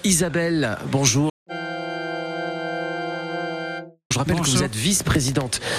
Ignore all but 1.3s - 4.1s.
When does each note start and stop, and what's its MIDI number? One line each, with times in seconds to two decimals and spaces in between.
1.50 3.87 52
1.50 3.87 53
1.50 3.78 77
1.50 3.78 79
1.50 3.78 91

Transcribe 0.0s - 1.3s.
Isabelle, bonjour.